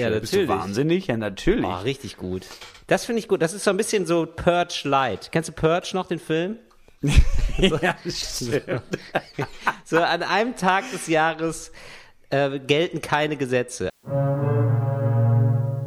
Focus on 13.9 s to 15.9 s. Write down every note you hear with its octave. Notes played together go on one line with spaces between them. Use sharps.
C#3
A#2 D3
C#3
A#2